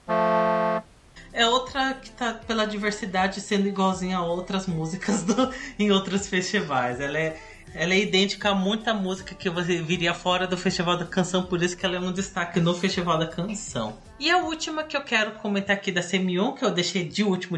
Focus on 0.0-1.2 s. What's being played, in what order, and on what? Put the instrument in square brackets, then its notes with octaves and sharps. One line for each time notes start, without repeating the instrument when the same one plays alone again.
[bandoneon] F3 A3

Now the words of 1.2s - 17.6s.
É outra que tá pela diversidade sendo igualzinha a outras músicas do, em outros festivais. Ela é, ela é idêntica a muita música que você viria fora do Festival da Canção, por isso que ela é um destaque no Festival da Canção. E a última que eu quero comentar aqui da CM1, que eu deixei de último